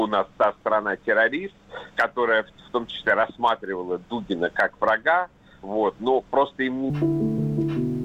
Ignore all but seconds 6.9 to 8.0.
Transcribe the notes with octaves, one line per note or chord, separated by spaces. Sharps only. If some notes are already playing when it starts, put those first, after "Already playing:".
Already playing: D3
E4
A3
D3
E4
B2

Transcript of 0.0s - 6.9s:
у нас та страна-террорист, которая в том числе рассматривала Дугина как врага, вот. Но просто им,